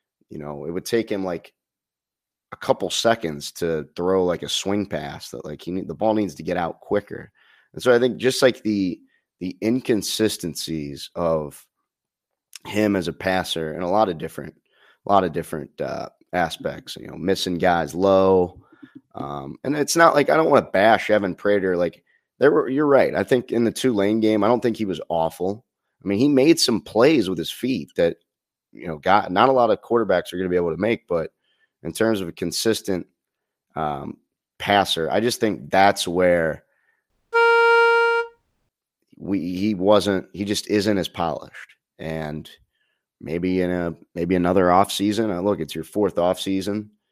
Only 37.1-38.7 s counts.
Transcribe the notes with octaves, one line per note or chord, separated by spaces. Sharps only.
A#4